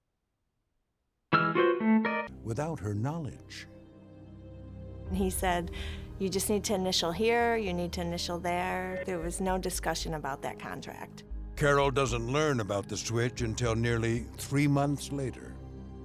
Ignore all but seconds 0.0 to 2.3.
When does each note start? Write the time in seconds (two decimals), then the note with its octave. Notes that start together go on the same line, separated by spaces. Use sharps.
1.33 E3 G#3 E6 F6
1.55 F4 F#4 B4 C5
1.80 A3
2.05 A#4 D5 D#5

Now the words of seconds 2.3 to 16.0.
without her knowledge. He said, You just need to initial here, you need to initial there. There was no discussion about that contract. Carol doesn't learn about the switch until nearly three months later.